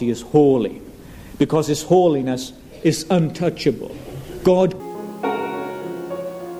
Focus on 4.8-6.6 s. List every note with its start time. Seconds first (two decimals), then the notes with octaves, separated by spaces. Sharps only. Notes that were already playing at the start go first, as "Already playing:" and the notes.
Already playing: F3 C#4 G#4
4.95 G#3
5.23 C#3 F#4 A#4
5.53 C#4
5.82 F3
6.10 C#5
6.40 F4